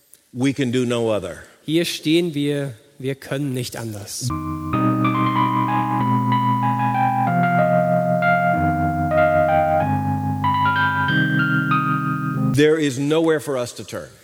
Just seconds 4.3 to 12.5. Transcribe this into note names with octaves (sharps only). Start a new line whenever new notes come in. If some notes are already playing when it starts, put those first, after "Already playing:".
Already playing: F2 D#3 B3 D#4 C6 D6
B2 G3 C4 D#4 D#6
D6
C6
C6
B5
G#5
B2 G#3 C4 B5
B5
G#5
G#5
G5
C3 F3 B3 F5
F5
D#5
F5
F2 D#3 B3 D#4
D#5
F5
G5
G2 D3 G#3 C4 G#5
B5
B5
F6
G6
C3 D#3 G3 C4 D#4 G6
F6
D#6
C3 D#3 G#3 C4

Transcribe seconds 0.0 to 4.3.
we can do no other. Hier stehen wir, wir können nicht anders.